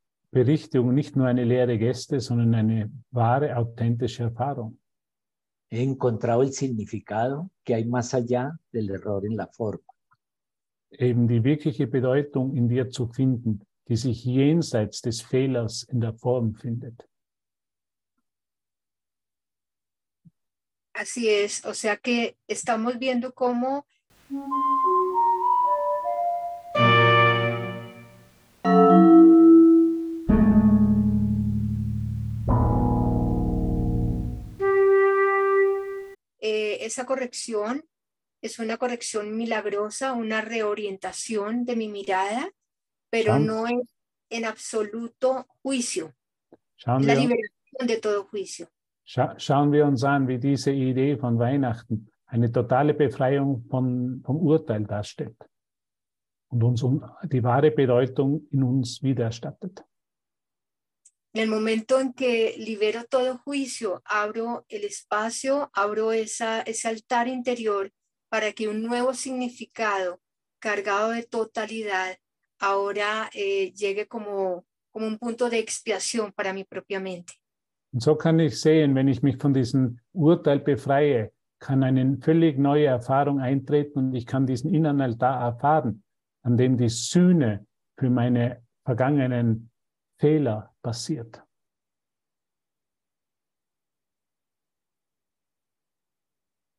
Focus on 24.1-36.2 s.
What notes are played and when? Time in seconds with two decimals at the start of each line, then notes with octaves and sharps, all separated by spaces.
24.31 C#4
24.51 C6
24.85 F#4
25.13 A#5
25.41 B5
25.66 D5
26.04 F5
26.74 A#2 F#3 D5
28.65 F#3 C#4 A4 F5 F#5 E6
28.90 E4
30.29 D1 G#3 A3
32.47 D#1 A#1 G#2 B3
34.60 G4